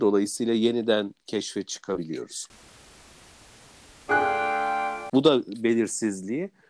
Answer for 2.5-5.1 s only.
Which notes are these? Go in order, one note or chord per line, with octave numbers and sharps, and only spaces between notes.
A3 D4 F4 G#4 G5 F#6